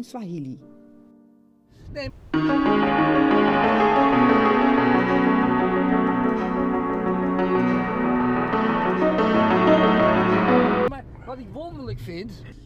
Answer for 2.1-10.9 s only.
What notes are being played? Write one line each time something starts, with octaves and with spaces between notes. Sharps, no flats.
D#3
C#4
G#3
D#2
D#3
C#4
G#3
D#2
A3
G#4
C#4
B2
A3
G#4
C#4
B2
F#3
C#4
A3
B2
F#3
C#4
A3
B2
A3
F#3
C#4
F#3
A3
F#3
C#4
F#3
B2
E2
A3
E2
B2
E2
A3
E2
F#3
D#4
A3
A2
F#3
D#4
A3
A2
F#3
G#2
B3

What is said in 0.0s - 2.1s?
Swahili. Nee,